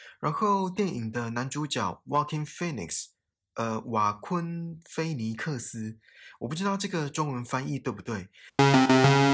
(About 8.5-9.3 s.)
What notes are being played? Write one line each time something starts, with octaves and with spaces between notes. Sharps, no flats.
C#3
C3
C3
C#3